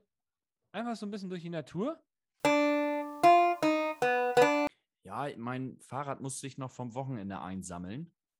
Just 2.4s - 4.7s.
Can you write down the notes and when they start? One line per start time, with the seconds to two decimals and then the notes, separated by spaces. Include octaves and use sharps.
2.45 D4
3.23 F4
3.63 D#4
4.02 B3
4.37 B3
4.42 D4